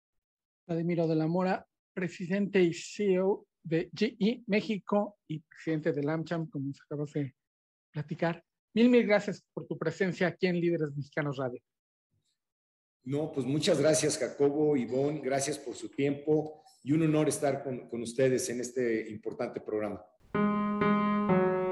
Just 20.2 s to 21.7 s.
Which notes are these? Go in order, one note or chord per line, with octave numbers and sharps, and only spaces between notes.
G#3
G#3
F#3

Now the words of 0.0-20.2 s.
Vladimiro de la Mora, presidente y CEO de GE México y presidente del AmCham, como nos acabas de platicar. Mil, mil gracias por tu presencia aquí en Líderes Mexicanos Radio. No, pues muchas gracias, Jacobo, Ivonne, gracias por su tiempo y un honor estar con, ustedes en este importante programa.